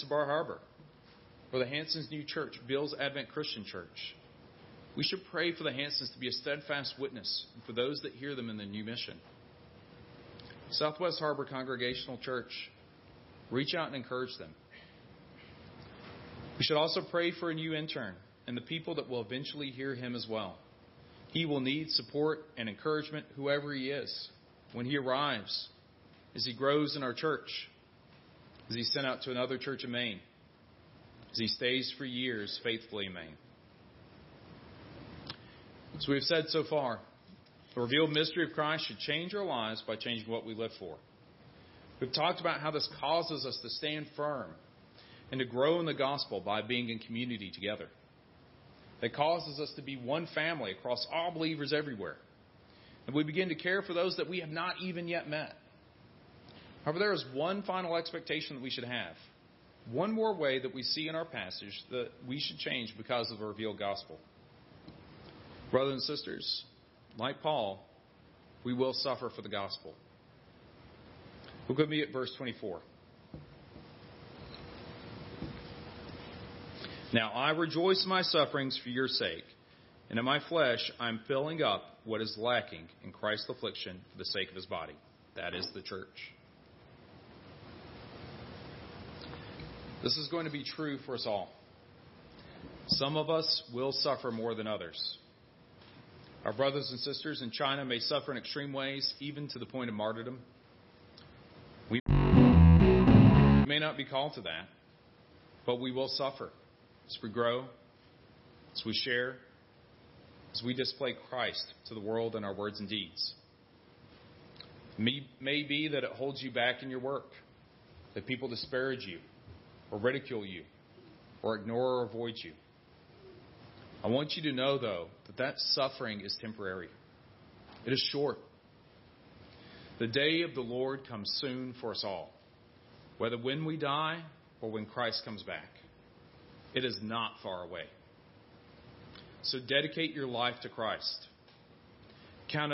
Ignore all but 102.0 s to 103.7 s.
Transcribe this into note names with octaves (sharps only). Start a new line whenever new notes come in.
F#1
F#2 C#3 B3
E2
B1
G1 C2 A2 C4
C#2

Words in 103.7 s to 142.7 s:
may not be called to that, but we will suffer as we grow, as we share, as we display Christ to the world in our words and deeds. It may be that it holds you back in your work, that people disparage you or ridicule you or ignore or avoid you. I want you to know, though, that that suffering is temporary. It is short. The day of the Lord comes soon for us all, whether when we die or when Christ comes back. It is not far away. So dedicate your life to Christ. Count